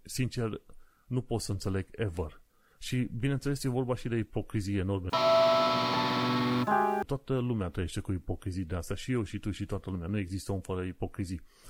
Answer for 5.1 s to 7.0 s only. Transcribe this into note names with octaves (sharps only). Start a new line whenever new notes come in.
B2 D4 E5
A5
G#3 G4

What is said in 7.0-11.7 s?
Toată lumea trăiește cu ipocrizii de asta. Și eu, și tu, și toată lumea. Nu există om fără ipocrizii.